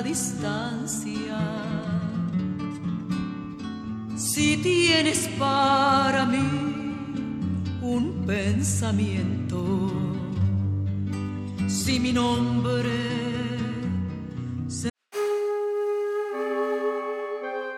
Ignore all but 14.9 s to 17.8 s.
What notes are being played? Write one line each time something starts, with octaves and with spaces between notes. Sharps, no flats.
G#4
C4 D5 C#6
C5 G5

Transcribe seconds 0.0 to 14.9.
distancia si tienes para mí un pensamiento, si mi nombre se